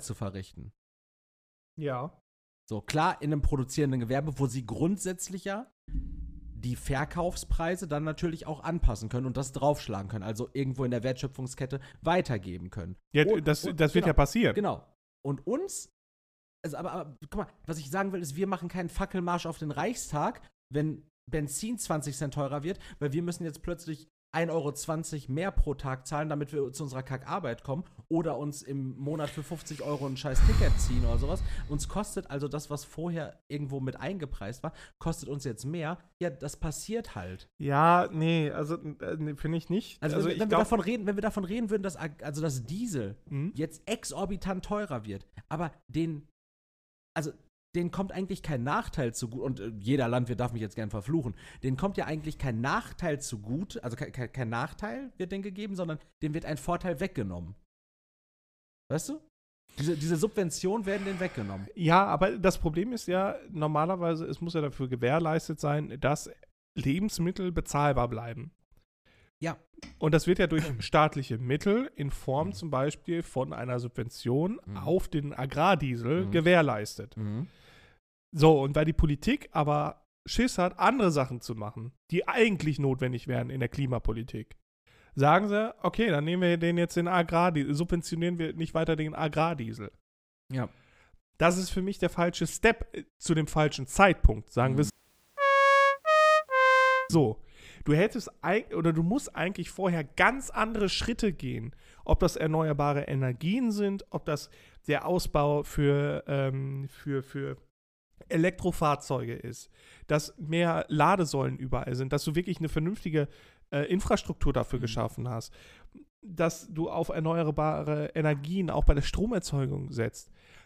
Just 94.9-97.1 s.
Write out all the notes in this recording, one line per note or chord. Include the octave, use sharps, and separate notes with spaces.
C#5
D#5
C5